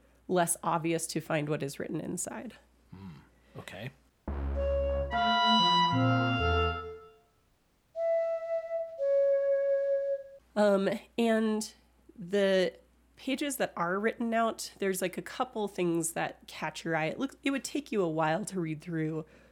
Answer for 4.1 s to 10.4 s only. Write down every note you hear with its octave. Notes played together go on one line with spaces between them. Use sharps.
C#2
C#5
A3 F5 B5
F3
A#2 C4 F5
E2 A4
E5
C#5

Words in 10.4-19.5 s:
Um, and the pages that are written out, there's like a couple things that catch your eye. It looks it would take you a while to read through